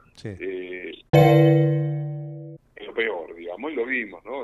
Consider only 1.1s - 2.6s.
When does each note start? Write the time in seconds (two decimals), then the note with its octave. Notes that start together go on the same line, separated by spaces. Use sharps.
1.13 D3 E4 B4 D5 F5 C#7